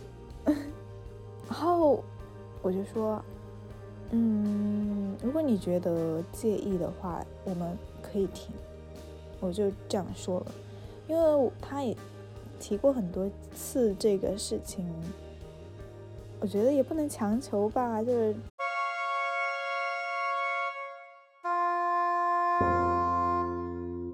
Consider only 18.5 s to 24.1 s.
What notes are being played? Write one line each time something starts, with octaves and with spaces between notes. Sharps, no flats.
C#5 F5 C#6
F4
F2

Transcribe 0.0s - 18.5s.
然后我就说，嗯，如果你觉得介意的话，我们可以停。我就这样说了，因为他也提过很多次这个事情，我觉得也不能强求吧，就是，